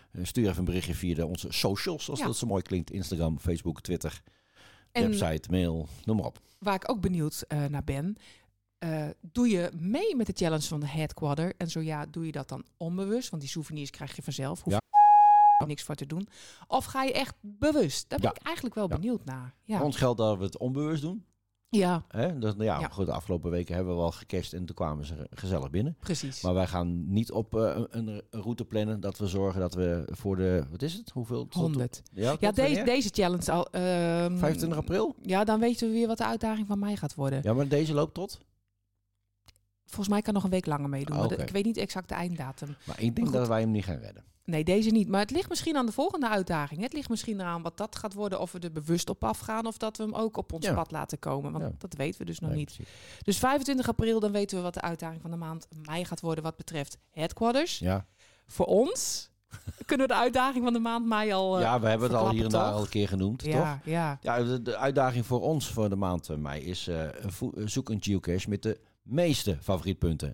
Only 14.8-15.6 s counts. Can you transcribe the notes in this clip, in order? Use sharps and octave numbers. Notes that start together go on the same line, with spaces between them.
G#5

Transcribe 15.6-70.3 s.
je niks voor te doen. Of ga je echt bewust? Daar ben Ja. ik eigenlijk wel Ja. benieuwd naar. Ja, ons geldt dat we het onbewust doen. Ja Hè? Dus, nou ja, Ja. Goed, de afgelopen weken hebben we wel gecast en toen kwamen ze gezellig binnen. precies. Maar wij gaan niet op eh, een, een route plannen dat we zorgen dat we voor de, wat is het? Hoeveel? tot- 100. Ja, deze, deze challenge al. ehm, 25 april? Ja, dan weten we weer wat de uitdaging van mij gaat worden. Ja, maar deze loopt tot? Volgens mij kan nog een week langer meedoen. de- Ik weet niet exact de einddatum. Maar ik denk Maar dat wij hem niet gaan redden. Nee, deze niet. Maar het ligt misschien aan de volgende uitdaging. Het ligt misschien eraan wat dat gaat worden. Of we er bewust op afgaan. Of dat we hem ook op ons Ja. pad laten komen. Want Ja. dat weten we dus nog Nee, niet. precies. Dus 25 april, dan weten we wat de uitdaging van de maand mei gaat worden. Wat betreft headquarters. Ja. Voor ons kunnen we de uitdaging van de maand mei al. ja, we hebben het al hier en daar al een keer genoemd, toch? ja, ja. Ja, de, uitdaging voor ons voor de maand eh, mei is eh, eh, zoek een geocache met de meeste favorietpunten.